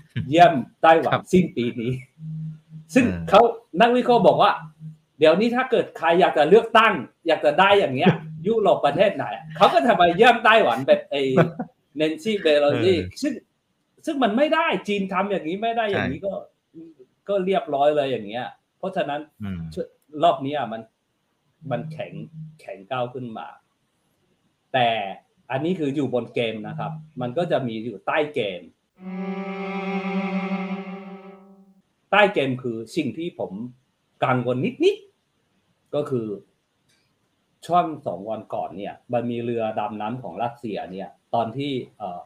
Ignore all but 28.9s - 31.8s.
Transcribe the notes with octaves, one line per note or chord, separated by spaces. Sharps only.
F#3 G3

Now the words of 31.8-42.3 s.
ใต้เกมคือสิ่งที่ผมกังวลนิดๆก็คือช่วงสองวันก่อนเนี่ยมันมีเรือดำน้ำของรัสเซียเนี่ยตอนที่